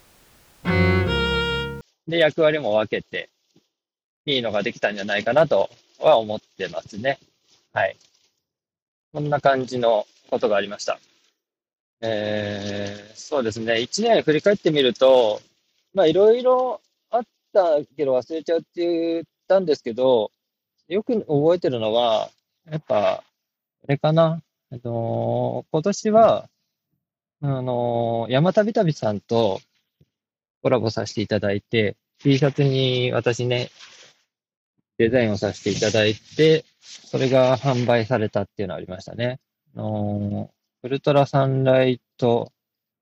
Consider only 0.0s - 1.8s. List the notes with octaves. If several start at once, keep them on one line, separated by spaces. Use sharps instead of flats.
F#2 F3 F#3
C#2 A#4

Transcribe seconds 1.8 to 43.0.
で、役割も分けて、いいのができたんじゃないかなとは思ってますね。はい。こんな感じのことがありました。えー、そうですね。一年振り返ってみると、まあ、いろいろあったけど忘れちゃうって言ったんですけど、よく覚えてるのは、やっぱ、あれかな。えっと、今年は、あの、山旅旅さんと コラボさせていただいて、T シャツに私ね、デザインをさせていただいて、それが販売されたっていうのがありましたね。あの、ウルトラサンライト